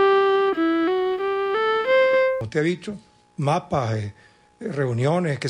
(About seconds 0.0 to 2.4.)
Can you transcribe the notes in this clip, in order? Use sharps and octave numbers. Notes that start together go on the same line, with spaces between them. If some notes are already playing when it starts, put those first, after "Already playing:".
Already playing: G4
E4
F#4
G4
A4
C5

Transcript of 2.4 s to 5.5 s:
usted ha dicho, mapas, eh, reuniones, qué